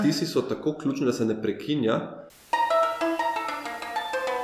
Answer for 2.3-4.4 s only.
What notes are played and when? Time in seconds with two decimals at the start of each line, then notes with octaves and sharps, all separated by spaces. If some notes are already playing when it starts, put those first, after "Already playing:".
2.53 A#5
2.70 E5
2.83 A#4
3.01 E4
3.19 A#5
3.36 A4
3.48 D4
3.65 A#3
3.82 A#3
3.96 A5
4.13 C5
4.27 B3